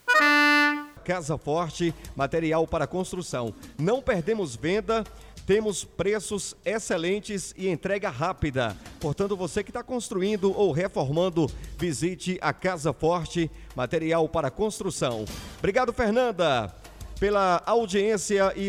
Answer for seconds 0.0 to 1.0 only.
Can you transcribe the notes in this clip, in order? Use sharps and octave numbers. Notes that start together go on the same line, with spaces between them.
B4
D#5
D4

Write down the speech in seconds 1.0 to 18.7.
Casa Forte, material para construção. Não perdemos venda, temos preços excelentes e entrega rápida. Portanto, você que está construindo ou reformando, visite a Casa Forte, material para construção. Obrigado, Fernanda, pela audiência e